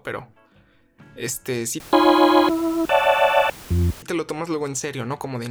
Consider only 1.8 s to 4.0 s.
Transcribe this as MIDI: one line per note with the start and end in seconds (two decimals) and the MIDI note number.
1.93 2.49 63
1.93 2.49 65
1.93 2.49 73
1.93 2.49 80
1.93 2.49 83
1.93 2.49 84
2.49 2.85 64
2.89 3.49 73
2.89 3.49 74
2.89 3.49 76
2.89 3.49 78
2.89 3.49 81
3.71 3.90 41